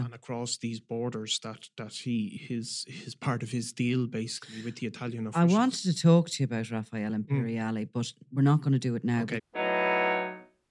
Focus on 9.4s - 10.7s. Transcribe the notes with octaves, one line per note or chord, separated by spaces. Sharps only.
A2 F#3 B3 D#4